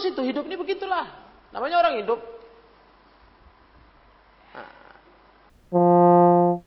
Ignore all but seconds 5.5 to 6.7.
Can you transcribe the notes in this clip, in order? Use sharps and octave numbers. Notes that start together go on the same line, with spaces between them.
F3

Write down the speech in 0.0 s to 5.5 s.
itu hidup ini begitulah. Namanya orang hidup. Nah,